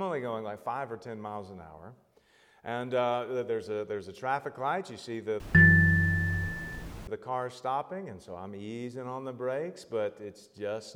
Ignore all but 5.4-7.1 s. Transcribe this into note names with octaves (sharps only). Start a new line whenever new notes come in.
F#2 E3 A6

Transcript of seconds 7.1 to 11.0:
the car stopping, and so I'm easing on the brakes, but it's just